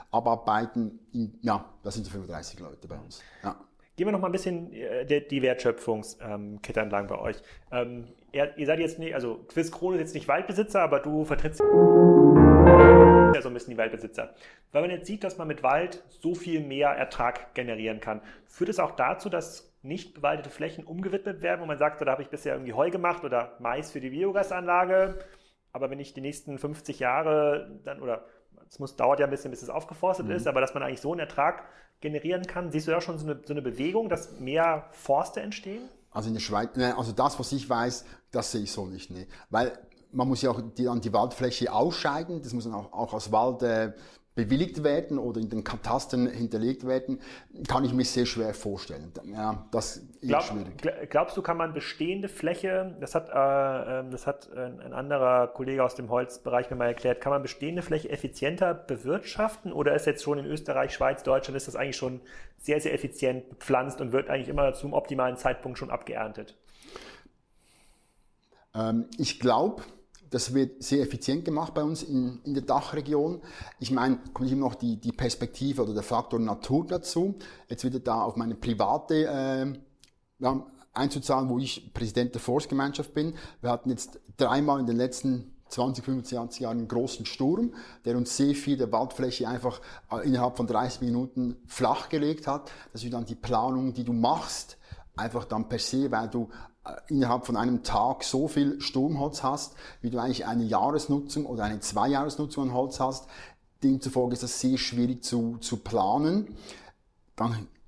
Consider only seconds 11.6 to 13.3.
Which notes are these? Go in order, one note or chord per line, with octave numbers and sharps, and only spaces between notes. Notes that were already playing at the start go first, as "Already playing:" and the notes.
Already playing: G#4
F3
F3
D3
D#2
F3
C5
A#4